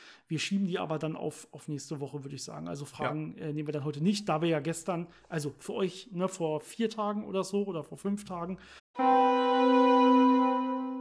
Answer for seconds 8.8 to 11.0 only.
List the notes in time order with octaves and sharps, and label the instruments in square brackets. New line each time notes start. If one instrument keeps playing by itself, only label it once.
[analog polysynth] C4 [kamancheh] B4